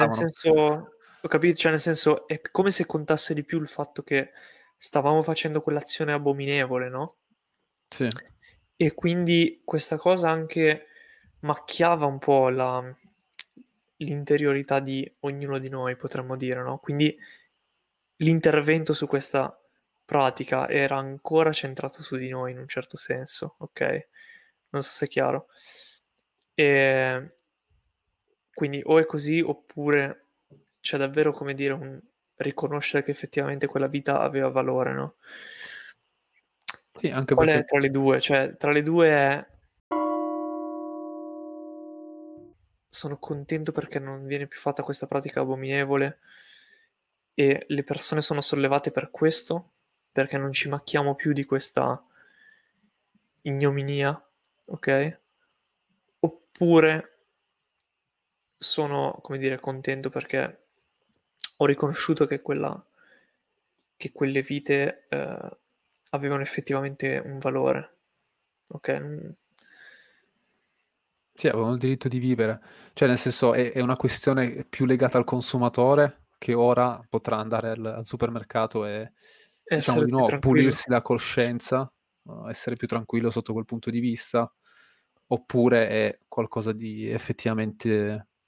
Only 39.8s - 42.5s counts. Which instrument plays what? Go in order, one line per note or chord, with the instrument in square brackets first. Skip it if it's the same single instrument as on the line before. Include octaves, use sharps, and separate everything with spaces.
[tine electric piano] D#4 F4 D5 F5 B5 C#6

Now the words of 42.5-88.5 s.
sono contento perché non viene più fatta questa pratica abominevole e le persone sono sollevate per questo perché non ci macchiamo più di questa ignominia, ok? Oppure sono, come dire, contento perché ho riconosciuto che, quella, che quelle vite eh, avevano effettivamente un valore, ok? Sì, avevano il diritto di vivere, cioè nel senso è, è una questione più legata al consumatore che ora potrà andare al, al supermercato e diciamo di nuovo pulirsi la coscienza, uh, essere più tranquillo sotto quel punto di vista, oppure è qualcosa di effettivamente